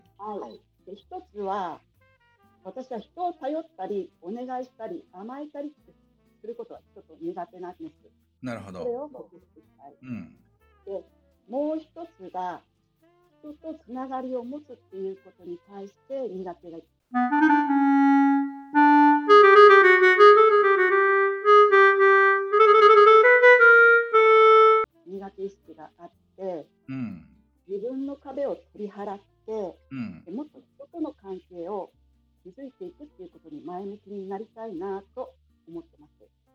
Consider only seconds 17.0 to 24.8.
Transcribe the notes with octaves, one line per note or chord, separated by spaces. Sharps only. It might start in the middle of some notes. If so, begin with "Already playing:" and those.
B3
D4
D#4
D4
C#4
D4
G#4
G4
G#4
G4
F#4
F#4
G#4
A4
G#4
G4
F#4
G4
G#4
G4
G4
G#4
A4
G#4
A4
G#4
A4
G#4
A4
B4
B4
A#4
A4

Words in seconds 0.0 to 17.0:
はい。で、一つは、私は人を頼ったり、お願いしたり、甘えたりってすることはちょっと苦手なんです。なるほそれど。を克服したい。うん。で、もう一つが、人とつながりを持つっていうことに対して苦手が、